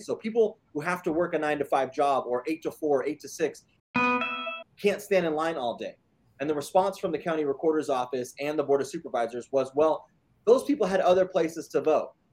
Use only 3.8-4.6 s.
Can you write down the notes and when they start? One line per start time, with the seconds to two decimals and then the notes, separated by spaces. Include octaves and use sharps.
3.96 B3
4.21 E5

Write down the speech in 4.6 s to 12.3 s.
can't stand in line all day. And the response from the county recorder's office and the board of supervisors was, well, those people had other places to vote.